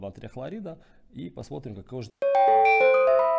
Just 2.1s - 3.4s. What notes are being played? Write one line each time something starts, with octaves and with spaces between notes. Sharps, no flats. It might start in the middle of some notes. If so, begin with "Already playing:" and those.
C#5
G5
A4
D7
C5
D#6
E5
B5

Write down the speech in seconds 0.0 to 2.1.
натрия хлорида и посмотрим, какой же